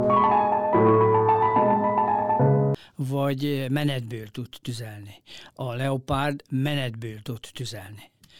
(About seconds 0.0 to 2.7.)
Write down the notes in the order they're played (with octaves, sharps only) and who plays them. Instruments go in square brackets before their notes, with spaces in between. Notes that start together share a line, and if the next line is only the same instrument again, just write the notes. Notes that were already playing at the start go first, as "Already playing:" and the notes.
Already playing: [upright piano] B2 G#3
C#6
B5
A5
G#5
A5
A2 F#3 B5
C#6
B5
A5
A5
B5
B2 G#3 A5
A5
B5
A5
G#5
A5
A5
C#3 G#3 B4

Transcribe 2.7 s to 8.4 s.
vagy menetből tud tüzelni. A Leopard menetből tud tüzelni.